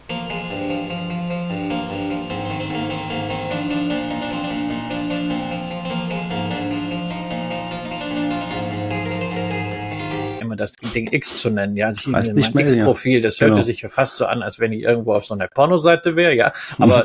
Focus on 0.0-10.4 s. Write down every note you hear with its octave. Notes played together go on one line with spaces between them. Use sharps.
F3 A#3
F3 G#3
G2
F3
F3
F3
F3
G2
F3 A#3
G2
F3
G#2 C4
D#3 C4
C4
G#2 A#3
D#3 C4
G#2 A#3
D#3 C4
F3 D4
F3 D4
A#2 D4
A#2 D#4
D4
F3 C4
D4
A#2
A#2 D#4
F3 D4
F3 D4
A#2 C4
F3
F3
C4
F3 A#3
F3 G#3
G#2 A#3
G#2 D4
F3
F3
F3 D#4
A#2 D#4
F3 D#4
F3 F4
D#4
F3
D4
A#2
D4
F3 F4
D#4
G#2 F4
G#2
F3 G#4
A#4
F3
C5
G#2
A#4
G#2 G#4
G#2
D#3
F4
G#2 G4